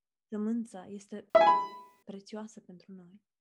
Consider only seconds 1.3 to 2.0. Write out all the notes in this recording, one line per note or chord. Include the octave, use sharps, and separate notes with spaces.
E5
G#5
B5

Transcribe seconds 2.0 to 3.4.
prețioasă pentru noi